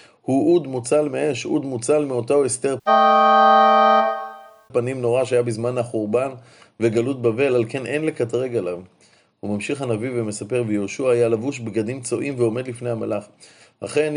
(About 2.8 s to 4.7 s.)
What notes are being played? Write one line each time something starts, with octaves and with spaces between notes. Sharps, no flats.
A3 D#5 G5